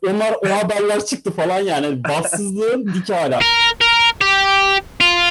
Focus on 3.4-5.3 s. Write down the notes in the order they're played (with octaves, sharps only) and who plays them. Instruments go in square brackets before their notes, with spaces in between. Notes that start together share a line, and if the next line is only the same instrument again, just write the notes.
[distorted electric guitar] A#4
A#4
G4
F4